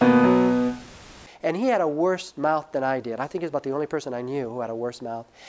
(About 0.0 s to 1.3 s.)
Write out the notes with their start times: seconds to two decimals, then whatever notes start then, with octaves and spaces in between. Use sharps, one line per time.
0.01 D#2 B2 B3
0.24 F#3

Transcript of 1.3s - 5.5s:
and he had a worse mouth than I did. I think he's about the only person I knew who had a worse mouth.